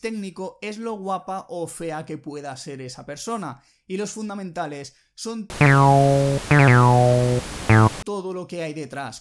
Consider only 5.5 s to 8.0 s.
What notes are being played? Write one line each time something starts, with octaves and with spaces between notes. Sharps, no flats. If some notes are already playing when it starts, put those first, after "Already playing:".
D3
C#3
D3
C#3
B2
A2